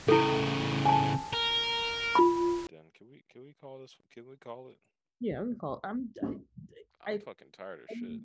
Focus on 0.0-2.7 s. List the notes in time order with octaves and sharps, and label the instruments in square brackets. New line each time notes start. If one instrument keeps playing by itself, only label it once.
[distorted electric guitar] A2 C#3 [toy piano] E4 A4
[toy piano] G#5 A5
[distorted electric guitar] A#4
[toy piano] F4 B5